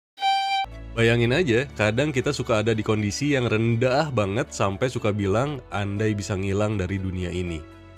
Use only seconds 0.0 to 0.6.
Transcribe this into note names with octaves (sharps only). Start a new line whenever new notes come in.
G5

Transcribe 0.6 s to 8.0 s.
Bayangin aja, kadang kita suka ada di kondisi yang rendah banget sampai suka bilang, andai bisa ngilang dari dunia ini.